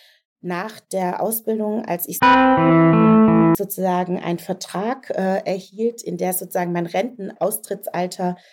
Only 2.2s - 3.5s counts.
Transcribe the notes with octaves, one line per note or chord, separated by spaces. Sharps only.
C4 B4
E3
A3
E3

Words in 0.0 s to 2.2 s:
nach der Ausbildung, als ich